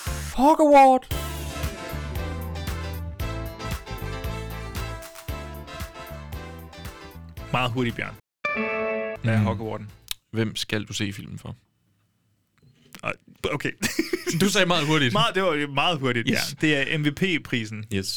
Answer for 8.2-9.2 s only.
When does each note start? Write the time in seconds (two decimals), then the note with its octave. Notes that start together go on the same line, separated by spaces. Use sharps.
8.45 D5
8.56 A3 C#5 E5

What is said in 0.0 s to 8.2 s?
Hawk Award. Meget hurtigt, Bjørn.